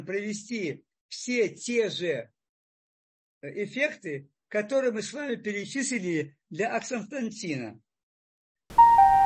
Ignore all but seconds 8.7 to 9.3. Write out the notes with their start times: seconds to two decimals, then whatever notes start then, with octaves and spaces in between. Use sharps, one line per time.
8.78 A#5
8.98 G5